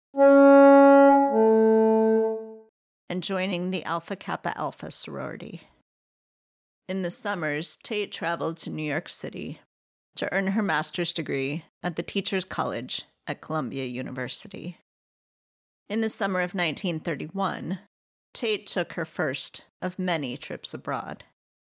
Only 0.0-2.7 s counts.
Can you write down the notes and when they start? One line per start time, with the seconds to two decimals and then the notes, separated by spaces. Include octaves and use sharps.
0.17 C#4
1.30 A3